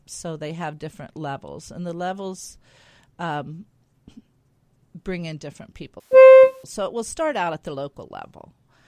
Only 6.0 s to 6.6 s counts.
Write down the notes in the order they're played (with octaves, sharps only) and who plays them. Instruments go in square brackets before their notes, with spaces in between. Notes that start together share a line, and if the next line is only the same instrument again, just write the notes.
[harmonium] C5